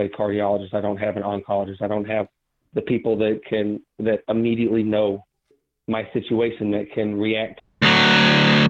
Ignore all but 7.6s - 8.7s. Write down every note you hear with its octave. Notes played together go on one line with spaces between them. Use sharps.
D2 F#3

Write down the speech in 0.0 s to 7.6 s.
a cardiologist. I don't have an oncologist. I don't have the people that can that immediately know my situation that can react